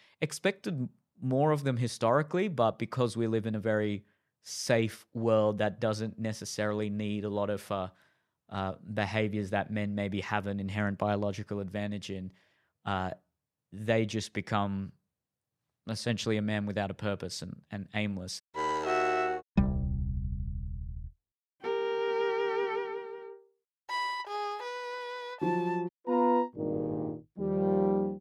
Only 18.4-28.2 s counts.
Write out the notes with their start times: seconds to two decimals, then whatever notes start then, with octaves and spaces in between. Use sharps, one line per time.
18.56 D#2 B5
18.86 F#4 E5
19.57 D#1 C2 G3
21.61 G4 A#4
23.90 B5
24.28 G#4
24.63 B4
25.41 F3 F#3 A5
26.07 B3 F4 B4 A#5
26.56 G#1 G2 A#2 D#3
27.38 D#2 F3 G3